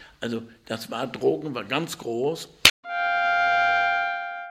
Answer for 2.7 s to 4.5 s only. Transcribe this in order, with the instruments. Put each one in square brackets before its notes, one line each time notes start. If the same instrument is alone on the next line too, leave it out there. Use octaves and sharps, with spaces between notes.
[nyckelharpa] F5 G5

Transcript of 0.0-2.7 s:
Also das war, Drogen war ganz groß.